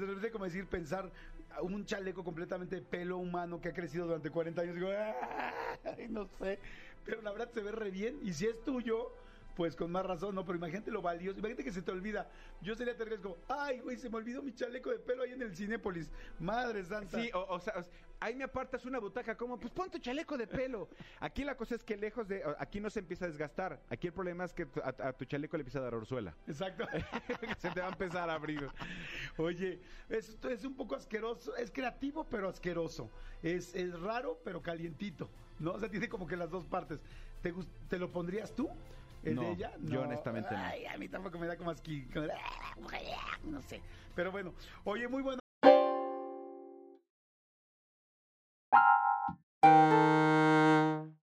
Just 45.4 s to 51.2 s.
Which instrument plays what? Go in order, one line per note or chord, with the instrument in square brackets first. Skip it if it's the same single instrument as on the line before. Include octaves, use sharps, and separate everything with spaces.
[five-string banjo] C#4 F4 G4 C5 D5
[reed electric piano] G5 G#5 A#5 C6 E6 F6
[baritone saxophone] D#3 [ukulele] B4 G5
[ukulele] A4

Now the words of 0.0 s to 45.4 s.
de repente como decir, pensar un chaleco completamente de pelo humano que ha crecido durante 40 años, digo, "Ay, no sé, pero la verdad se ve re bien y si es tuyo, pues con más razón, ¿no? Pero imagínate lo valioso, imagínate que se te olvida. Yo sería terrible, como, ay, güey, se me olvidó mi chaleco de pelo ahí en el Cinépolis. Madre santa. Sí, o, o sea, ahí me apartas una butaca, como, pues pon tu chaleco de pelo. Aquí la cosa es que lejos de, aquí no se empieza a desgastar. Aquí el problema es que a, a tu chaleco le empieza a dar orzuela. Exacto. se te va a empezar a abrir. Oye, esto es un poco asqueroso, es creativo pero asqueroso. Es, es raro pero calientito, ¿no? O sea, tiene como que las dos partes. ¿Te, te lo pondrías tú? ¿El No, de ella? yo honestamente no. Ay, a mí tampoco me da como así, de, "Ah, no sé. Pero bueno, oye, muy buen